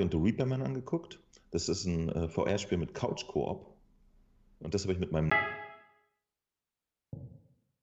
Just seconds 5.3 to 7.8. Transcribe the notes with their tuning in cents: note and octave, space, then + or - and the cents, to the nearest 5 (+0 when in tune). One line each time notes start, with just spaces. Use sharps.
G#4 +0 E5 +0